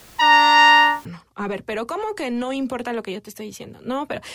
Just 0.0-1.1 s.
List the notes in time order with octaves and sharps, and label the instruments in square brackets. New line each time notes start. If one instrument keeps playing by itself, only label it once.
[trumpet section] D4 A#5